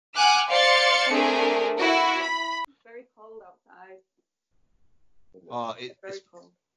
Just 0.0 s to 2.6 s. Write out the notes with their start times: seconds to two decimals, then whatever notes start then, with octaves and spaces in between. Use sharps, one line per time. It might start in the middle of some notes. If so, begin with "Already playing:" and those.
0.15 F#5 G#5 D6 F6 F#6
0.51 C5 D5 F5 C6 A6 C#7
1.12 A3 C4 D4 G#4 A#4
1.79 E4 F#4
2.20 B5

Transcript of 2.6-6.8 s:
It's very cold outside. Oh, it, Very it's cold.